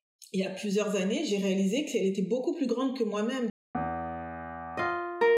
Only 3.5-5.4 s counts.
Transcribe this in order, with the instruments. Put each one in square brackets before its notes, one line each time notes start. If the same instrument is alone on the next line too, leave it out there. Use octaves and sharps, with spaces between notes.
[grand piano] E2
[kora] F4 D#5
[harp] A#4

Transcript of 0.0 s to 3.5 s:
il y a plusieurs années, j'ai réalisé qu'elle était beaucoup plus grande que moi-même.